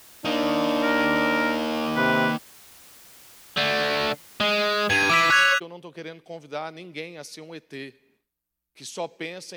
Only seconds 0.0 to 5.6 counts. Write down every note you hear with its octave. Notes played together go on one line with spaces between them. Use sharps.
A#3 D4 D#4
A#4
C3 B4
D3 A3
G#3
G2 G#6 D#7
E3 D6 E6 B6
C#5 F#6 G#6 F7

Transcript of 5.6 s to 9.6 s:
eu não estou querendo convidar ninguém a ser um ET, que só pensa